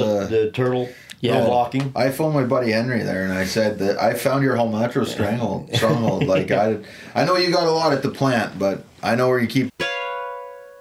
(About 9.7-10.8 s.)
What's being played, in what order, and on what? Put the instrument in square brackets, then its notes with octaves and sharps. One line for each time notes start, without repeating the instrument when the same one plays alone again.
[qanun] B4 C#5 F5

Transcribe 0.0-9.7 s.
the, the, the turtle. Yeah, walking. I phoned my buddy Henry there, and I said that I found your Holmatro stranglehold. Stronghold. like I, I know you got a lot at the plant, but I know where you keep